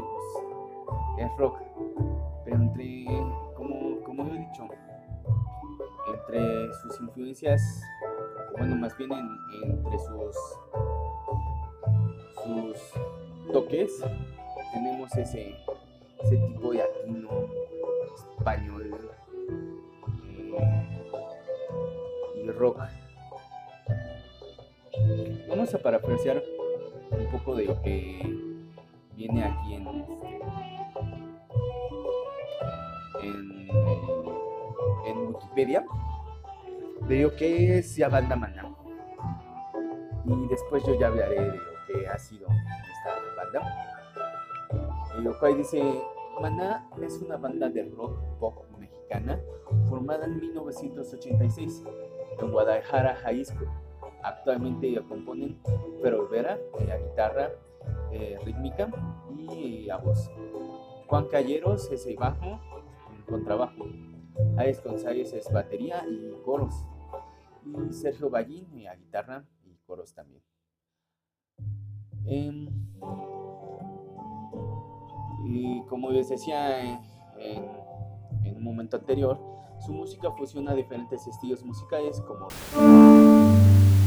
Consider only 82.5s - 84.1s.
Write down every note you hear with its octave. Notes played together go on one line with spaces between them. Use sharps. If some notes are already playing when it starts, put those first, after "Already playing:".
A3 D4
G2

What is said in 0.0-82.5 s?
pues es rock, pero entre, como, como he dicho, entre sus influencias, bueno, más bien entre sus, sus toques, tenemos ese, ese tipo de latino, español eh, y rock. Vamos a parafrasear un poco de lo que viene aquí en este, en, Wikipedia de lo que es ya banda Maná. Y después yo ya hablaré de ha sido esta banda. Y lo cual dice, Maná es una banda de rock pop mexicana formada en 1986 en Guadalajara, Jalisco, actualmente componen Pero Vera a guitarra rítmica y a voz. Juan Calleros es el bajo, contrabajo. Alex González es batería y coros. Y Sergio Ballín a guitarra y coros también. Em, y como les decía en, un momento anterior, su música fusiona diferentes estilos musicales como